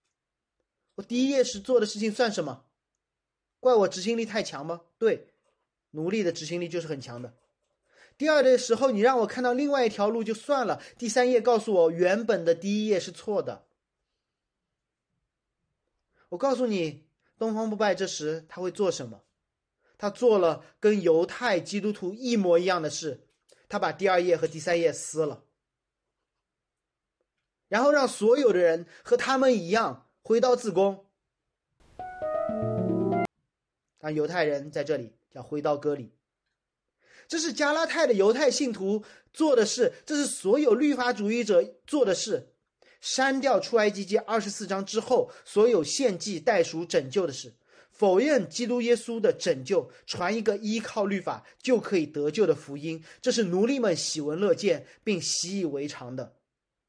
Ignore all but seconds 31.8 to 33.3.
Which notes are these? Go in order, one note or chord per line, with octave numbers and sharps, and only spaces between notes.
F#5
D#5
E5
A3
A#2
F#3
E4
G4
F5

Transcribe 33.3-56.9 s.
啊，犹太人在这里叫挥刀割礼，这是加拉太的犹太信徒做的事，这是所有律法主义者做的事。删掉出埃及记二十四章之后所有献祭、代赎、拯救的事。否认基督耶稣的拯救，传一个依靠律法就可以得救的福音，这是奴隶们喜闻乐见并习以为常的。